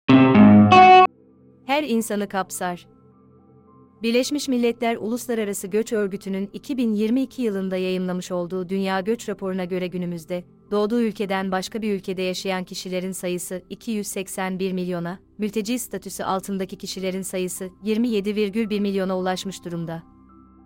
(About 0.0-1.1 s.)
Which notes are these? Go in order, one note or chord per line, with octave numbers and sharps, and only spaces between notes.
C3
G#2
F#4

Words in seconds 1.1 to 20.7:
her insanı kapsar. Birleşmiş Milletler Uluslararası Göç Örgütü'nün 2022 yılında yayımlamış olduğu Dünya Göç Raporu'na göre günümüzde, doğduğu ülkeden başka bir ülkede yaşayan kişilerin sayısı 281 milyona, mülteci statüsü altındaki kişilerin sayısı 27,1 milyona ulaşmış durumda.